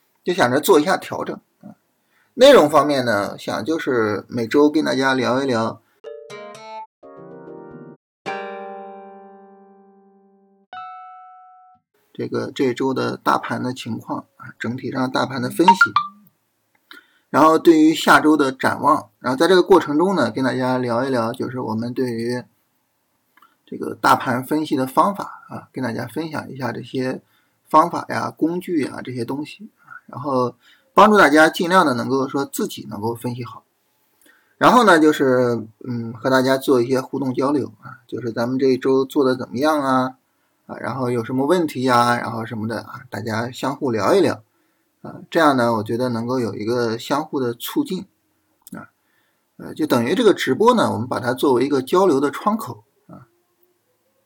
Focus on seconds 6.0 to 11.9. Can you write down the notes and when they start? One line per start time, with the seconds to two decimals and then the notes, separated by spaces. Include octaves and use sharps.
6.04 A4 A#4 D5
6.30 G#3 A#3
6.55 A3
7.03 C#4 G4 A#4 C#5 D#5 F5
7.17 D3 F3 E4 G4 B4
7.31 C4 A#4
7.47 D#4 F4 G4 A#4 B4 D5
7.58 A3
7.71 D3 E3 A#3 B3
8.26 G3 G#3 A#4 G5
10.73 F#5 E6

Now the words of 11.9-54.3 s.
这个这周的大盘的情况啊，整体上大盘的分析，然后对于下周的展望，然后在这个过程中呢，跟大家聊一聊就是我们对于这个大盘分析的方法啊，跟大家分享一下这些方法呀、工具呀这些东西啊，然后帮助大家尽量的能够说自己能够分析好。然后呢，就是嗯，和大家做一些互动交流啊，就是咱们这一周做的怎么样啊？啊，然后有什么问题呀？然后什么的啊，大家相互聊一聊啊，这样呢，我觉得能够有一个相互的促进啊，呃，就等于这个直播呢，我们把它作为一个交流的窗口啊，